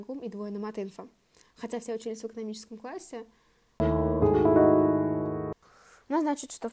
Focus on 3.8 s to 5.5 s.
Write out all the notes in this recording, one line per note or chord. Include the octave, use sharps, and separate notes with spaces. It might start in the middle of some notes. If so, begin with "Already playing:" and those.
Already playing: D#2 D#3 A3 E4
G#2 D#3 A3 G#4
F#4
E4
D#4 F#4